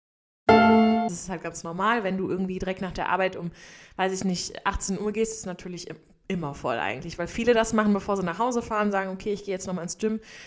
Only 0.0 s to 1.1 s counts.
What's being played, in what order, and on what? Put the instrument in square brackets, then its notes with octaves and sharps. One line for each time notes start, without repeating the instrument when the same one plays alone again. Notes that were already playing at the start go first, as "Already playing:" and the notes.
[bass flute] A3 [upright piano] A4 F5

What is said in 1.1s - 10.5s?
Das ist halt ganz normal. Wenn du irgendwie direkt nach der Arbeit um, weiß ich nicht, 18 Uhr gehst, ist es natürlich immer voll eigentlich, weil viele das machen, bevor sie nach Hause fahren, sagen, okay, ich gehe jetzt nochmal ins Gym.